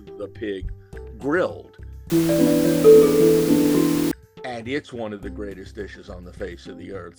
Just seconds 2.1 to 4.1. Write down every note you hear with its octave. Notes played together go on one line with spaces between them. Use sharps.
E3
D5
B3 D4
D5
E3 C#5
A4
B3 D4
G#4
E3
B3 D4
E4
E3 F#4